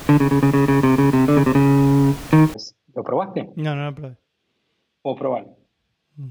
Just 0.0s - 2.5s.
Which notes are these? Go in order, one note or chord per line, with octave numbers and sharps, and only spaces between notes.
D3
C#3
C#3
C#3
C#3
C#3
C3
C#3
C3
D3
C#3
C3
C#3
D#3